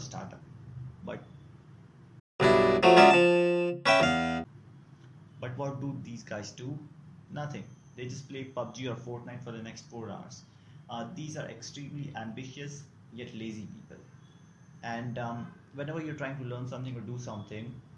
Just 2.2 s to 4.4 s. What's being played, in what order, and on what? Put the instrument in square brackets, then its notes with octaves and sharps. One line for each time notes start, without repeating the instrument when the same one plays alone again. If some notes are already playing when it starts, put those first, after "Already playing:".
[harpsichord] B1 G2 D4 E4
F3 F#3 A3
F#3 G#3 C#4 F4 D5 E5
F3 A5
C#4 B4 E5 G5
E2 F5